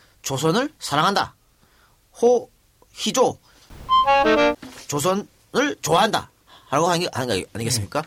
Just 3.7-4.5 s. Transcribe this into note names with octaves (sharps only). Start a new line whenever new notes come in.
C6
C#5 G#5
A3 D#4
A#3 D4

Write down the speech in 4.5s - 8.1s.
조선을 좋아한다. 라고 하는 게 아니- 아니겠습니까?